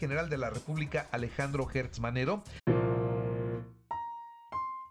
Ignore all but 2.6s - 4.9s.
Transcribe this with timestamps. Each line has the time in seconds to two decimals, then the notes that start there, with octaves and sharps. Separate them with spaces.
2.67 C2 A#2 F3 A#3
3.91 A#5
4.52 C6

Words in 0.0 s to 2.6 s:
general de la República, Alejandro Hertz Manero,